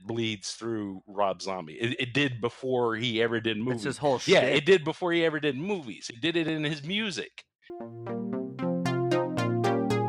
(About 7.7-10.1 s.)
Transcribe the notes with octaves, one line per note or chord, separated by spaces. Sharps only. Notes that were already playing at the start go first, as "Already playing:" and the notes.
Already playing: F4
A#2
G3 A#3
C3
F3 C4
C3 F4
F3 C4 D#4
A#2 F4
G3 A#3 C#4 G4
A#2 G#4